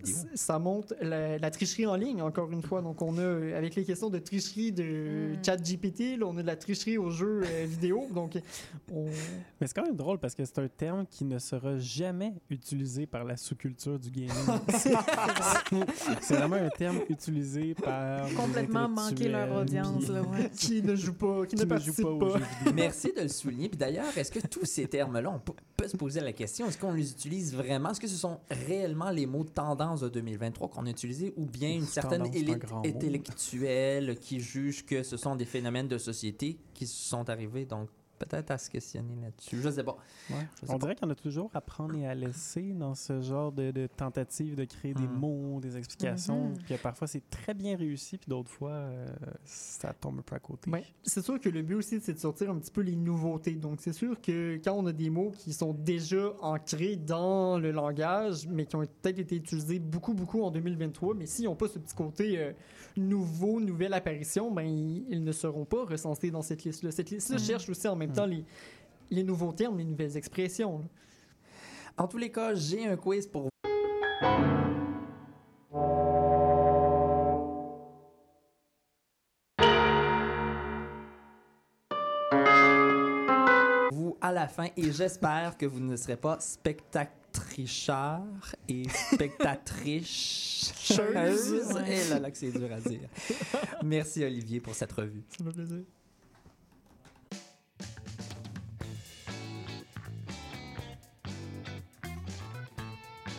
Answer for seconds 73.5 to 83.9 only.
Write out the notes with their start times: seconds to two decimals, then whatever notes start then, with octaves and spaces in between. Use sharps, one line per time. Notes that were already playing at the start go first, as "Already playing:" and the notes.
73.64 G#4
73.84 G#4
74.02 G5 G#6
74.21 C#2 G#2 C5 F#5 B5
74.35 F#2 B2 D3 A3
75.72 E2 D3
79.59 D2 G#4 A#4 F#7
81.91 D5
82.31 C#3
82.45 G#4
82.62 D6
82.89 G#4
83.28 C4
83.47 B4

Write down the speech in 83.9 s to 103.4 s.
vous à la fin et j'espère que vous ne serez pas spectatricheur et spectatricheuse. Ouais. Et là, là que c'est dur à dire. Merci Olivier pour cette revue. Ça me plaisir.